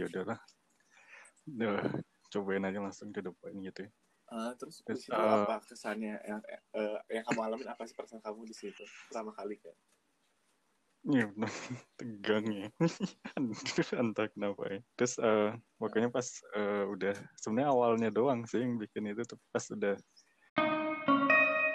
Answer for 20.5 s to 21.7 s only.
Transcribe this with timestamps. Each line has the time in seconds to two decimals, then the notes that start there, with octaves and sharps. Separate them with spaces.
20.58 D#4
21.08 C#4
21.30 D#5